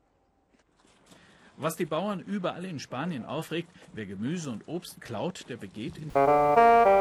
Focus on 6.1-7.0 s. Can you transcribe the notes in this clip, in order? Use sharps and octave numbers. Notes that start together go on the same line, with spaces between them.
C#3
D3
A#3
G3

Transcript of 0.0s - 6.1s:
Was die Bauern überall in Spanien aufregt, wer Gemüse und Obst klaut, der begeht in